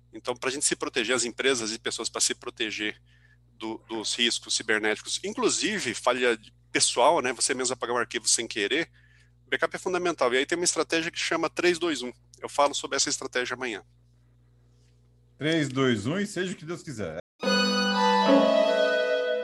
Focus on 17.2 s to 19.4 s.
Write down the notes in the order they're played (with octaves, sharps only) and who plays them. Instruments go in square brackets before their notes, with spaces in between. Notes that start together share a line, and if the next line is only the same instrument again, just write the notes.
[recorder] G3 [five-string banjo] B3 C5 [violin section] D#6 F#6
[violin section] B4 A5 B5
[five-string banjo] A3 C#4 C5 [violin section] D#5 E5
[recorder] B4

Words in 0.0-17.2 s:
Então, para a gente se proteger, as empresas e pessoas para se proteger do- dos riscos cibernéticos, inclusive falha pessoal, né? Você mesmo apagar um arquivo sem querer, backup é fundamental. E aí tem uma estratégia que chama 321. Eu falo sobre essa estratégia amanhã. 3, 2, 1 e seja o que Deus quiser.